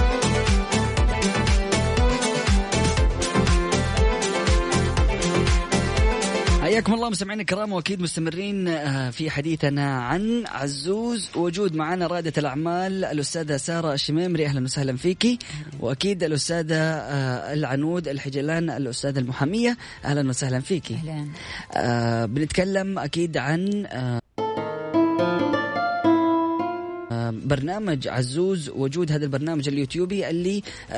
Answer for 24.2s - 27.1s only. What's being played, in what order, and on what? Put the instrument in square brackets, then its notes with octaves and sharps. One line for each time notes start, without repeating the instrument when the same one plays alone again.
[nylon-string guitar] A4
D#3
E4
F3
D4
D5
F5
E4
F4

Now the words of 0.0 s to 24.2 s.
حياكم الله مستمعينا الكرام وأكيد مستمرين آه، في حديثنا عن عزوز. وجود معنا رائده الأعمال الأستاذة سارة الشميمري. أهلا وسهلا فيكي وأكيد الأستاذة آه، العنود الحجلان الأستاذة المحامية. أهلا وسهلا فيكي أهلين. آه بنتكلم أكيد عن